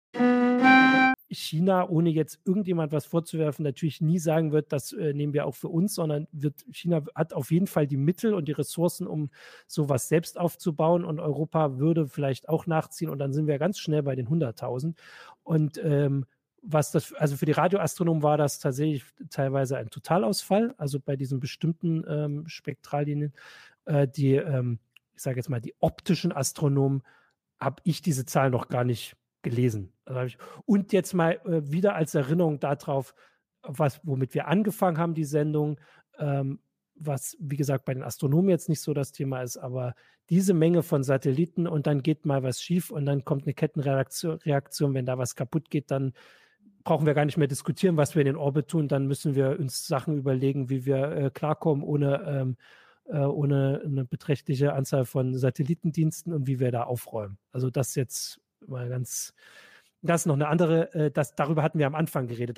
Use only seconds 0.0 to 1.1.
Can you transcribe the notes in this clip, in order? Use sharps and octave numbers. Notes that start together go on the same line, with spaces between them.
B3
C4 G5